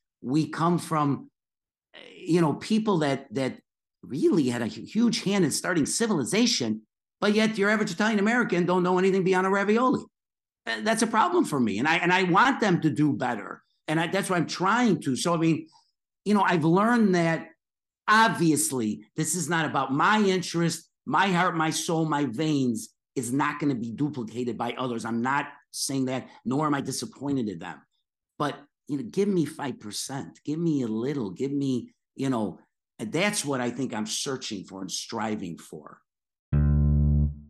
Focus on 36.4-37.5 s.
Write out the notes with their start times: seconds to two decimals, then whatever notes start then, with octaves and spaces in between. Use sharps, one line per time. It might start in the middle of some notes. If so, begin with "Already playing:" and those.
36.53 D2